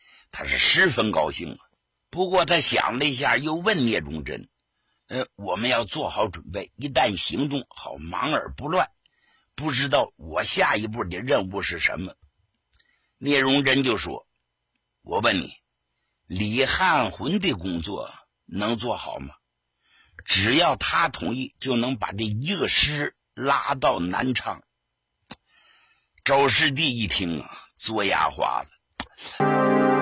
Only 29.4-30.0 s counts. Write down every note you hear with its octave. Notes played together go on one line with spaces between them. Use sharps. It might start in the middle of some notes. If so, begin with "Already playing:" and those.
Already playing: D3 G#3 C4 G4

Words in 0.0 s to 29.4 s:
他是十分高兴啊。不过他想了一下，又问聂荣臻。呃，我们要做好准备，一旦行动好，忙而不乱。不知道我下一步的任务是什么？聂荣臻就说：“我问你，李汉魂的工作能做好吗？只要他同意，就能把这一个师拉到南昌。”周师弟一听啊，作牙花了。